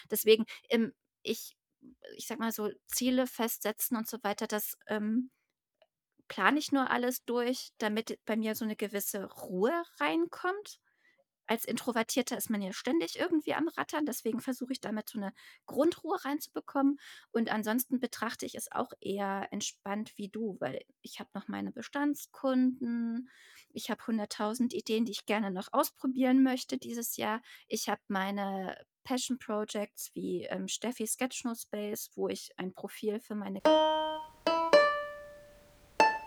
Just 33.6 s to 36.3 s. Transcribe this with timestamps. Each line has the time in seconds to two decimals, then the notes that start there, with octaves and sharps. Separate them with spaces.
33.65 D#4
34.47 E4
34.73 D5
36.00 A5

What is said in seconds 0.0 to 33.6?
Deswegen, ähm, ich ich sage mal so, Ziele festsetzen und so weiter, das, ähm, plane ich nur alles durch, damit bei mir so 'ne gewisse Ruhe reinkommt. Als Introvertierter ist man ja ständig irgendwie am Rattern, deswegen versuche ich damit so 'ne Grundruhe reinzubekommen. Und ansonsten betrachte ich es auch eher entspannt wie du, weil ich habe noch meine Bestandskunden. Ich habe 100.000 Ideen, die ich gerne noch ausprobieren möchte dieses Jahr. Ich habe meine Passion-Projects wie, ähm, Steffi's Sketchnote Space, wo ich ein Profil für meine